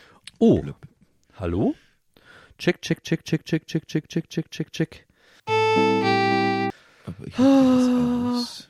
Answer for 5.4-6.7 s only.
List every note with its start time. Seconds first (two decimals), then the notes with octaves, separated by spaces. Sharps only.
5.48 A2 A4
5.76 G3 C4 E4
6.03 A2 G4
6.31 G3 C4 E4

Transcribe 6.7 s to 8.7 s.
Aber ich das aus.